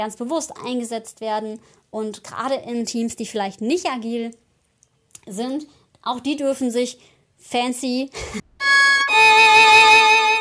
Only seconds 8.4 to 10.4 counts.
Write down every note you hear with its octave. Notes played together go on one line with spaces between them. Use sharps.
C#6 G#6
A4 D#6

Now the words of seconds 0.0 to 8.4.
ganz bewusst eingesetzt werden. Und gerade in Teams, die vielleicht nicht agil sind, auch die dürfen sich fancy,